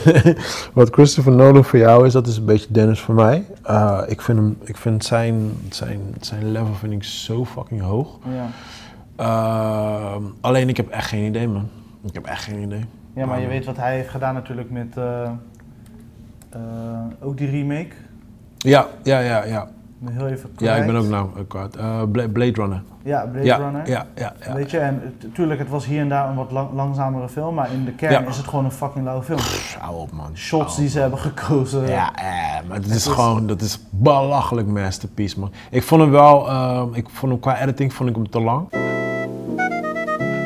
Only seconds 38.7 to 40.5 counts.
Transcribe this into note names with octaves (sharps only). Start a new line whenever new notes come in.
B2 G3 C4 E4 A4 E5
F3 A#3 D#4 G#4
F#5
F5
D#5
E5
D#5
C#3 F3 G#3 E5